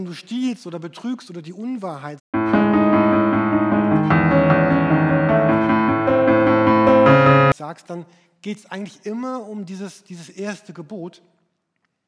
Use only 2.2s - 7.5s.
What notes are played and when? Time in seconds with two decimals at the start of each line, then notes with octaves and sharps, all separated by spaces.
2.34 A2
2.53 G#3
2.73 D#4
2.93 A2
3.12 A2
3.32 A2
3.52 D#4
3.72 G#3
3.91 D#3
4.10 E2
4.31 C#4
4.50 E2
4.70 C#4
4.90 D#3
5.09 C#4
5.29 A3
5.49 A2
5.69 A2
5.88 A2
6.07 C4
6.27 A2
6.47 A2
6.67 A2
6.87 C4
7.06 C#3
7.26 C#3